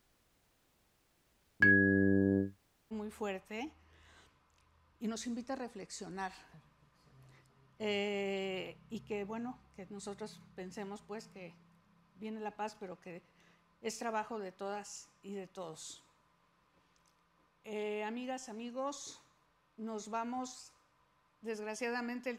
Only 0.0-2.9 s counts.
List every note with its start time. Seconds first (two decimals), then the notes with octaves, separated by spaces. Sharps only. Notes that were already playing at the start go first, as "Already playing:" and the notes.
1.62 G2 G#6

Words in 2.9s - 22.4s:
muy fuerte y nos invita a reflexionar. Eh, y que bueno, que nosotros pensemos pues que viene la paz, pero que es trabajo de todas y de todos. Eh, amigas, amigos, nos vamos, desgraciadamente el